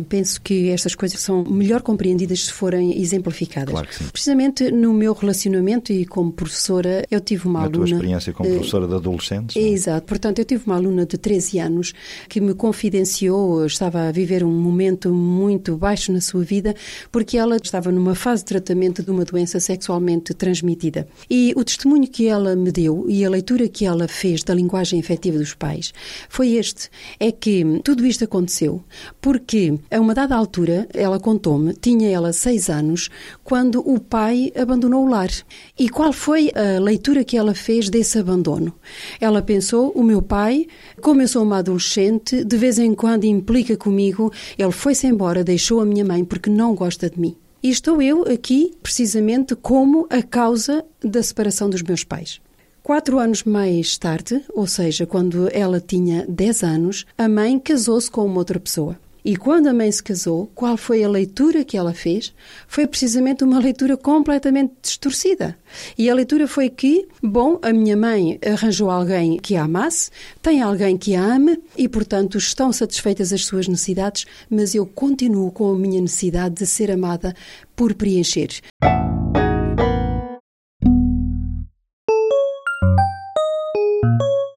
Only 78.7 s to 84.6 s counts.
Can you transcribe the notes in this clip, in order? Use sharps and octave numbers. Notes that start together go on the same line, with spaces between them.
A1 F2 B2 E5 F#5 A5
D#4 F#4 G#4
A#3 B3 B5
D#1 B3
A4
C#5
F6
F#2
G5
D#5
G#4
A#2
C#5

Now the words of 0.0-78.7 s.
Penso que estas coisas são melhor compreendidas se forem exemplificadas. Claro que sim. Precisamente no meu relacionamento e como professora, eu tive uma Na aluna. tua experiência como eh, professora de adolescentes? é? Exato. Portanto, eu tive uma aluna de 13 anos que me confidenciou, estava a viver um momento muito baixo na sua vida, porque ela estava numa fase de tratamento de uma doença sexualmente transmitida. E o testemunho que ela me deu e a leitura que ela fez da linguagem afetiva dos pais foi este: é que tudo isto aconteceu porque, a uma dada altura, ela contou-me, tinha ela seis anos, quando o pai abandonou o lar. E qual foi a leitura que ela fez desse abandono? Ela pensou: o meu pai, como eu sou uma adolescente, de vez em quando implica comigo, ele foi-se embora, deixou a minha mãe porque não gosta de mim. E estou eu aqui precisamente como a causa da separação dos meus pais. Quatro anos mais tarde, ou seja, quando ela tinha 10 anos, a mãe casou-se com uma outra pessoa. E quando a mãe se casou, qual foi a leitura que ela fez? Foi precisamente uma leitura completamente distorcida. E a leitura foi que, bom, a minha mãe arranjou alguém que a amasse, tem alguém que a ame e, portanto, estão satisfeitas as suas necessidades, mas eu continuo com a minha necessidade de ser amada por preencher.